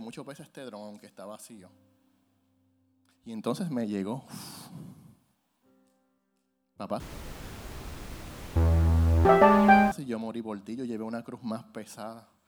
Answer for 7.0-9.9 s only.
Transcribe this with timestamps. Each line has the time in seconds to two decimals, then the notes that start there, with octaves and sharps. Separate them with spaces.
8.56 E2
9.25 F3 G4 E5
9.41 G#3 D5 A5
9.69 G5